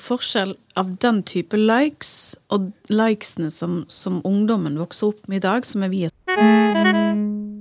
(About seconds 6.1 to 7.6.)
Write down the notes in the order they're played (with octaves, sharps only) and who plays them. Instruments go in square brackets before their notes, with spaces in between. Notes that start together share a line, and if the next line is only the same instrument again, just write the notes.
[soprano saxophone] F#4
[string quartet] A3 [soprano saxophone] G#4
[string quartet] G#3 [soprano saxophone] E4
[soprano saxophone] F#4
E4